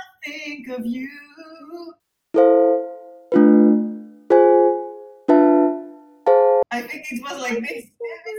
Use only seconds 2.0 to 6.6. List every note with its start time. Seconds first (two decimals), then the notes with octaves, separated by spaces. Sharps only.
2.34 E4 A4 C5 F5
3.32 A3 D4 F4 B4
4.30 F4 G#4 C5 G#5
5.28 D4 F4 B4 E5 A5
6.27 G#4 C5 F5 A5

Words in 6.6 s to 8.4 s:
I think it was like this.